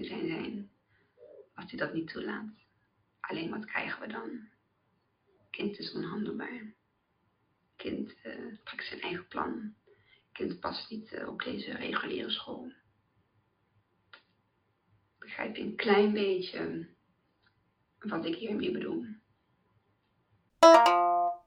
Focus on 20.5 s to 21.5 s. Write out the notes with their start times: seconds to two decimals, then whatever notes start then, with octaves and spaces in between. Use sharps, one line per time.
20.63 E4
20.74 A#3
20.86 F3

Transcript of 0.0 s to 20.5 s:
zijn zijn als hij dat niet toelaat. Alleen wat krijgen we dan? Kind is onhandelbaar. Kind uh, trekt zijn eigen plan. Kind past niet uh, op deze reguliere school. Begrijp je een klein beetje wat ik hiermee bedoel?